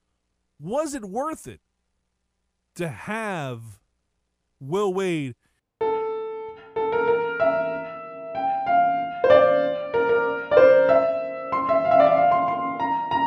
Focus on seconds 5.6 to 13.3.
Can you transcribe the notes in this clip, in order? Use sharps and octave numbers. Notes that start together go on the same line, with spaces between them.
A4
A4
A#4
A#4
E5
G5
F5
C5
D5
A#4
A#4
D5
C5
E5
C6
E5
F5
E5
D5
E5
F5
C6
C6
A#5
A#5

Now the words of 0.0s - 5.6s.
Was it worth it to have Will Wade